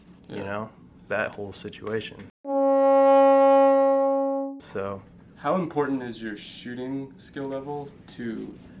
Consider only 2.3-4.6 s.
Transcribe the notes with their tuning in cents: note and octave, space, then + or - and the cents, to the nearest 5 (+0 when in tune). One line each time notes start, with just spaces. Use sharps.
C#4 -25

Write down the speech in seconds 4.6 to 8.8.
So. How important is your shooting skill level to